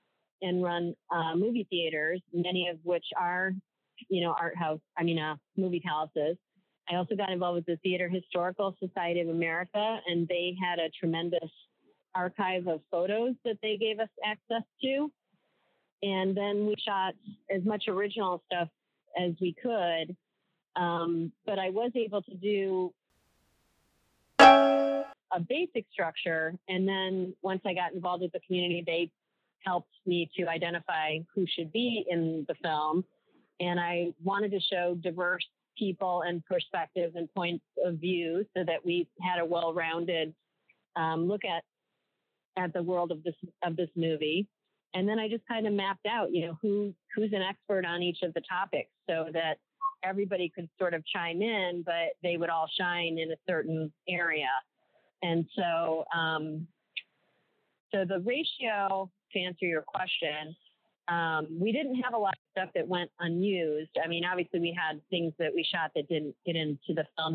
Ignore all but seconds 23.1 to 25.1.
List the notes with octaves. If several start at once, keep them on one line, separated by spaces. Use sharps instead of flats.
C#4 E5 G5